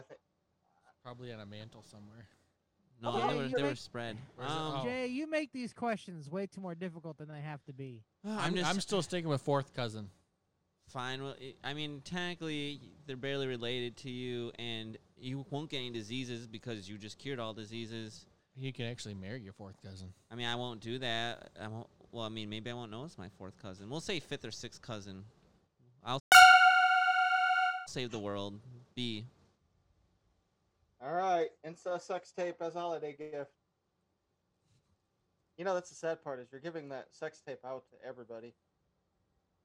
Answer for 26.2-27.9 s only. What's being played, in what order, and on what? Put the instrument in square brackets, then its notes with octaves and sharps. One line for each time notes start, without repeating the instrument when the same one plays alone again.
[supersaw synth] F#5 F6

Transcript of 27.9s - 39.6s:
save the world. B. All right, incest sex tape as holiday gift. You know that's the sad part is you're giving that sex tape out to everybody.